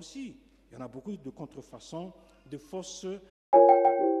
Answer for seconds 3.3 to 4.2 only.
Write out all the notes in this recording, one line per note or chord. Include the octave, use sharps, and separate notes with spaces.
F4 A#4 C#5 G#5
G5
G5
E4 G4 C5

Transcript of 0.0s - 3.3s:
aussi, il y en a beaucoup de contrefaçons, de fausses